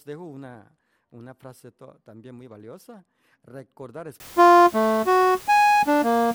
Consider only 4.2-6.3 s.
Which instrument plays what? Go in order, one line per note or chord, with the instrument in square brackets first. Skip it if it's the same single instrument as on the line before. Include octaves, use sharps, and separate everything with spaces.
[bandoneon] F4
A3
F#4
G#5
D4
A#3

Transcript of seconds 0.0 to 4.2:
dejó una, una frase también muy valiosa. Recordar es